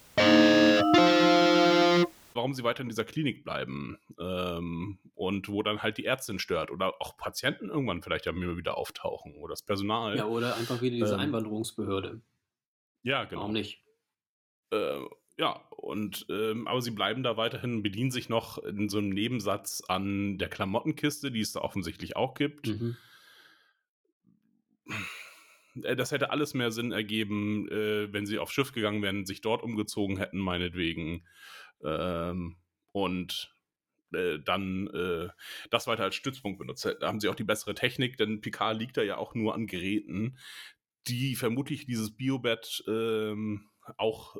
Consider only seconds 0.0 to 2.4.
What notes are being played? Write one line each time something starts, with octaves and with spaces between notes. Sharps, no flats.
A#3 D4 D#4 C5 D#5
D#4 F5 E6
F4 C5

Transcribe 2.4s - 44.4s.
warum sie weiter in dieser Klinik bleiben ähm, und wo dann halt die Ärztin stört oder auch Patienten irgendwann vielleicht ja immer wieder auftauchen oder das Personal. Ja, oder einfach wieder diese ähm, Einwanderungsbehörde. Ja, genau. Warum nicht? Äh, ja, und ähm, aber sie bleiben da weiterhin, bedienen sich noch in so einem Nebensatz an der Klamottenkiste, die es da offensichtlich auch gibt. Mhm. Äh, das hätte alles mehr Sinn ergeben, äh, wenn sie aufs Schiff gegangen wären, sich dort umgezogen hätten, meinetwegen. Ähm, und äh, dann äh, das weiter als Stützpunkt benutzt. Da haben sie auch die bessere Technik, denn Picard liegt da ja auch nur an Geräten, die vermutlich dieses Biobett ähm, auch,